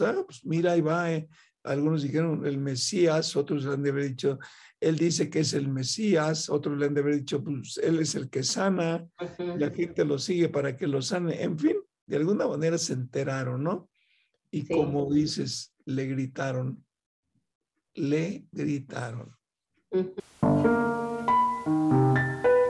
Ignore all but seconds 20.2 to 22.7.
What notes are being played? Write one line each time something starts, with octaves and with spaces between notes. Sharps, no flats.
G1
A#3
B5
D#3
C3
A6
B4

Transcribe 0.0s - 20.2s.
Ah, pues mira, ahí va. Eh. Algunos dijeron el Mesías, otros le han de haber dicho, él dice que es el Mesías, otros le han de haber dicho, pues él es el que sana, la gente lo sigue para que lo sane. En fin, de alguna manera se enteraron, ¿no? Y como dices, le gritaron, le gritaron.